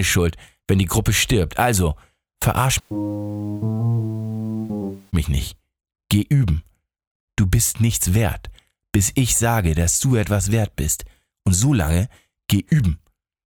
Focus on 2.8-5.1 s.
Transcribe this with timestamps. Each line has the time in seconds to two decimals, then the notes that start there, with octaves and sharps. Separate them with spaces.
2.91 G#2
3.62 A2
3.79 A#2
3.98 A2
4.69 G#2
4.81 G2